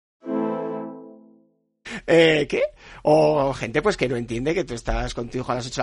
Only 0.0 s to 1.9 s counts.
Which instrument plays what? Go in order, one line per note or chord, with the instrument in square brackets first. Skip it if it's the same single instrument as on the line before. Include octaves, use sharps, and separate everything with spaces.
[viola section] E3 A3 C4 E4 A4